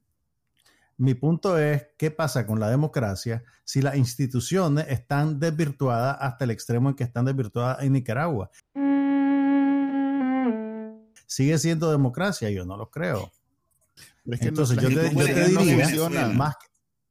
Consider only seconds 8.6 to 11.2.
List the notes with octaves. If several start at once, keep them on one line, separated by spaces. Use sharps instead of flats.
C#4
C#4
C4
A3